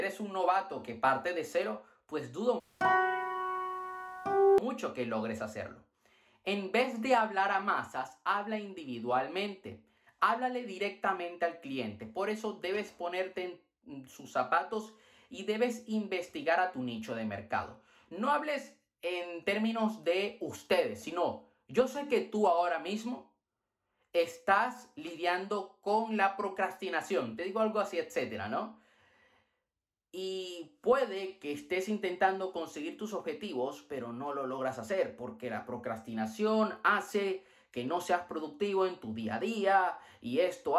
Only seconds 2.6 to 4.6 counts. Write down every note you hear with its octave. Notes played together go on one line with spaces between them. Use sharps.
F#4 B5
G4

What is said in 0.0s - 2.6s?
eres un novato que parte de cero, pues dudo